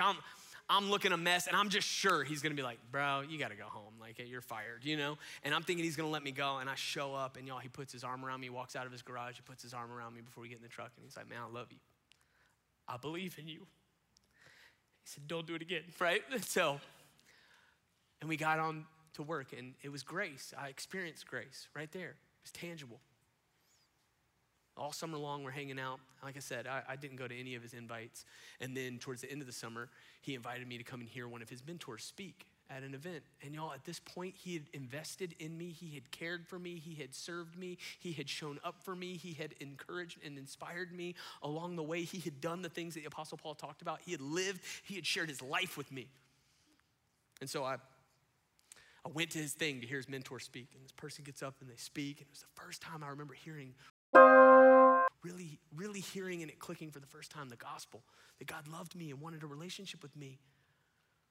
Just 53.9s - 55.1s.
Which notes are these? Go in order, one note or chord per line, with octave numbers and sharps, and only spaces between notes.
C4 C5 D#5 F5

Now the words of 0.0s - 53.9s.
I'm, I'm looking a mess and I'm just sure he's gonna be like, bro, you gotta go home. Like, you're fired, you know? And I'm thinking he's gonna let me go. And I show up and y'all, he puts his arm around me, walks out of his garage, he puts his arm around me before we get in the truck. And he's like, man, I love you. I believe in you. He said, don't do it again, right? So and we got on to work, and it was grace. I experienced grace right there. It was tangible. All summer long, we're hanging out. Like I said, I, I, didn't go to any of his invites. And then towards the end of the summer, he invited me to come and hear one of his mentors speak at an event. And y'all, at this point, he had invested in me. He had cared for me. He had served me. He had shown up for me. He had encouraged and inspired me along the way. He had done the things that the Apostle Paul talked about. He had lived, he had shared his life with me. And so I I went to his thing to hear his mentor speak, and this person gets up and they speak, and it was the first time I remember hearing,